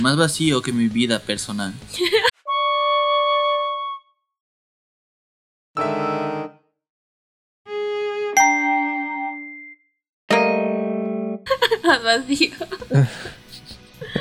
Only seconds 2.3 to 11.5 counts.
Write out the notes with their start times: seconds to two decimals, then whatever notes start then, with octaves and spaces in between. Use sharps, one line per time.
2.48 D5 C#6
5.77 D3 D#3 G#3 E5 E6
7.68 G#4
8.37 D4 G5 A#5 C7
10.30 G3 A3 A#3 D#5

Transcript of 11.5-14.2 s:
Vacío.